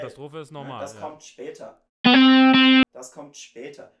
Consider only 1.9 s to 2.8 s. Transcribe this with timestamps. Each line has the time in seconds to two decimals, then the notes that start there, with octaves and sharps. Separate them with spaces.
2.06 B3
2.14 C4
2.54 C4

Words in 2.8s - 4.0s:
Das kommt später.